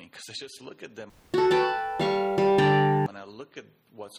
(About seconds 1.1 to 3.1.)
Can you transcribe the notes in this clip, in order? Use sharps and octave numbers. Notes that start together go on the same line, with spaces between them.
F#4 A4
B4 G5 A5
G3 F5 C#6
G3
D3 D5 G5 A#5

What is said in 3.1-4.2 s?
and I look at what's